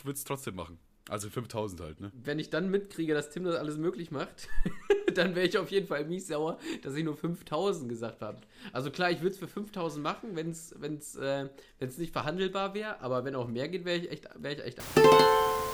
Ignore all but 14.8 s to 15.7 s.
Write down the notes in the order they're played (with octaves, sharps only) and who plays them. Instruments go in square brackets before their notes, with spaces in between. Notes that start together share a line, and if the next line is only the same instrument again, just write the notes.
[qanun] A4
C5
F#5
C6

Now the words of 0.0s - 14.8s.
würde es trotzdem machen. Also 5000 halt, ne? Wenn ich dann mitkriege, dass Tim das alles möglich macht, dann wäre ich auf jeden Fall mies sauer, dass ich nur 5000 gesagt habe. Also klar, ich würde es für 5000 machen, wenn es wenn's, äh, wenn's nicht verhandelbar wäre, aber wenn auch mehr geht, wäre ich, echt wär ich echt